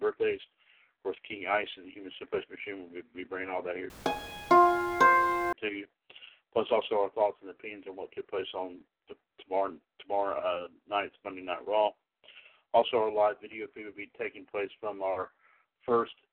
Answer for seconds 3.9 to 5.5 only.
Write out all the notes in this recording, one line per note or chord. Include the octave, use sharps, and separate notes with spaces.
G#5
F4
C5